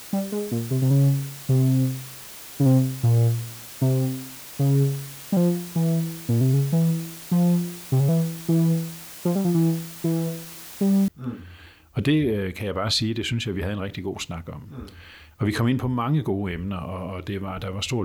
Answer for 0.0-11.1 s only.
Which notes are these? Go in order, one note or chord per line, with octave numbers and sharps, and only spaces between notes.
G3
G#3
A#2
C3
C3
C#3
C3
C#3
C3
A#2
C3
C#3
G3
F3
E3
A#2
C3
C#3
E3
F3
C3
C#3
E3
E3
F3
G3
F3
E3
E3
G3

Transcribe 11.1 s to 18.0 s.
Mm. Og det øh, kan jeg bare sige, det synes jeg, vi havde en rigtig god snak om. Mm. Og vi kom ind på mange gode emner, og, og det var, der var stor